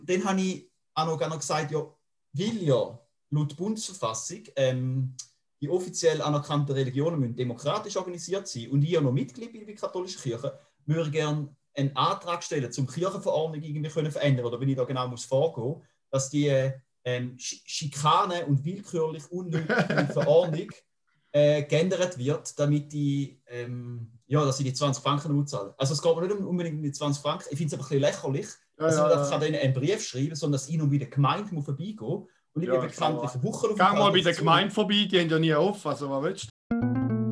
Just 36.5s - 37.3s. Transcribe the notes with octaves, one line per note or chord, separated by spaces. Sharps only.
A#3
A#2 B3
C4
A#2
A3